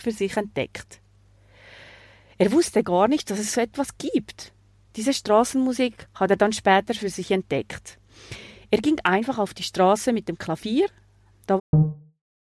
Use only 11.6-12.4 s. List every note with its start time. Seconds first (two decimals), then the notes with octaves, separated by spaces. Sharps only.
11.73 D#3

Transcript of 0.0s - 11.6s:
für sich entdeckt. Er wusste gar nicht, dass es so etwas gibt. Diese Straßenmusik hat er dann später für sich entdeckt. Er ging einfach auf die Straße mit dem Klavier, da